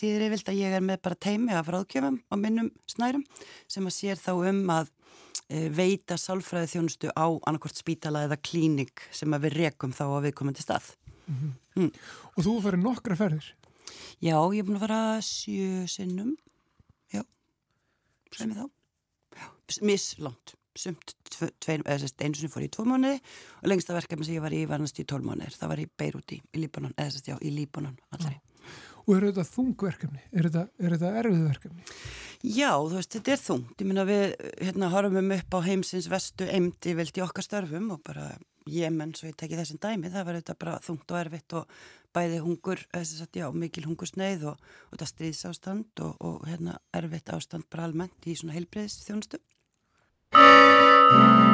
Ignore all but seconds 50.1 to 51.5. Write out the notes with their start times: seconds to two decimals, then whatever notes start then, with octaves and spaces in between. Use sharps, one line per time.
50.35 C#4 B4 D5 D#6 E6
51.11 C3 G3 A3